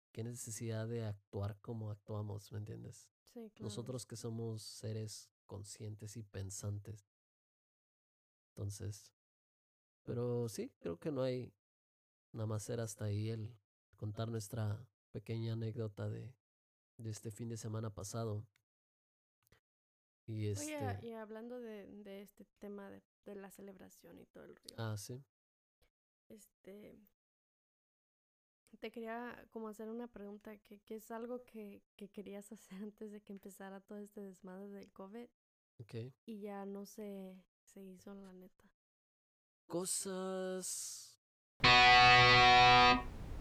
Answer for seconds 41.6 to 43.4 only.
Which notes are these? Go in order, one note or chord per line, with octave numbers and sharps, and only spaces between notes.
B3 F#4